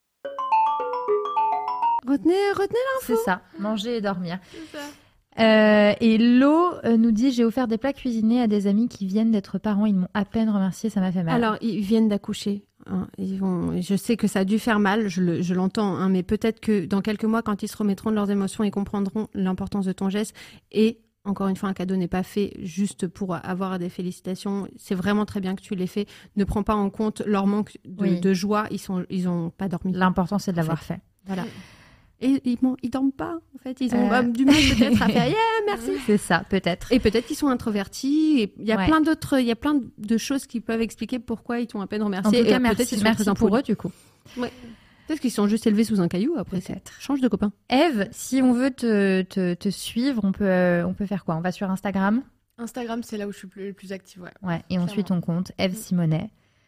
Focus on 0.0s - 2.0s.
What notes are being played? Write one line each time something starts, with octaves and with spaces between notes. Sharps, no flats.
C#5
C6
A5
D6
B4
B5
G#4
D6
A5
F#5
B5
A#5